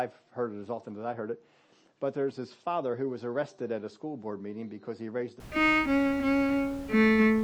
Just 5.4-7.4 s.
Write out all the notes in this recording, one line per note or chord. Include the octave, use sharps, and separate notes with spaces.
D#4
C#4
C#4
A3